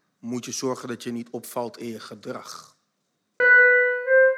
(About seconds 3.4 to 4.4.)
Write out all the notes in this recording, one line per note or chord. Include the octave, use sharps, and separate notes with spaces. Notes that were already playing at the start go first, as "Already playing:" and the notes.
Already playing: B4
C5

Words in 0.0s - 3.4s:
moet je zorgen dat je niet opvalt in je gedrag.